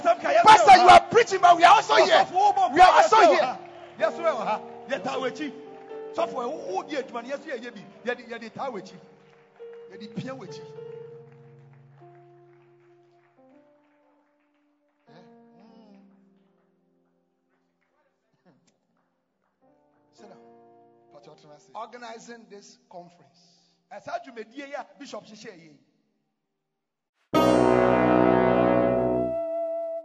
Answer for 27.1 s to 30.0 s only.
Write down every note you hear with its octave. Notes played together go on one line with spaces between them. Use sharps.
B1 C3 F#3 D#4 E5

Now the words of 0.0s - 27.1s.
Pastor, you are preaching, but we are also here. We are also here. yɛsɔ yɛ wɔ ha yɛ taa wɔ akyi sɔfoɔ yɛ wo di adwuma no yɛsɔ yɛ yɛ bi yɛde yɛde taa wɔ akyi yɛde pia wɔ akyi Sit down. pàtó ɔtena ase Organizing this conference. Eh, ɛsaa dwumadie yi a bishop hyehyɛ yɛ